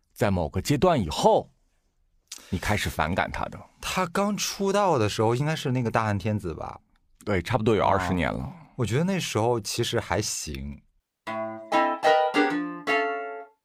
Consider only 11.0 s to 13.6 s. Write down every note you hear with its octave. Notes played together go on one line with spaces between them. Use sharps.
A2
C4 E4 A4 D#5 G#5
A#4 B4 C#5 D#5 G5 A5
B3 C#4 D4 G4 G#4 A#4
F3
C#4 A4 F5 G5 A5